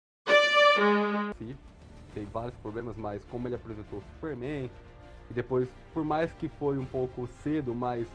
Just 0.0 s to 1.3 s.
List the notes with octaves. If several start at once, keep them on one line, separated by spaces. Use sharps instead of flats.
D5
G#3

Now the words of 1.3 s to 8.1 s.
si. Tem vários problemas, mas como ele apresentou o Superman, e depois, por mais que foi um pouco cedo, mas